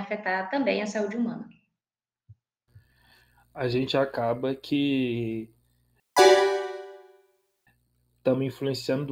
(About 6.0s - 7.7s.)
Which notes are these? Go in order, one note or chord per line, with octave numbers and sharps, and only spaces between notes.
F#4 G4 D5 F#5 G#5 B5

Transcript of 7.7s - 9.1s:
estamos influenciando de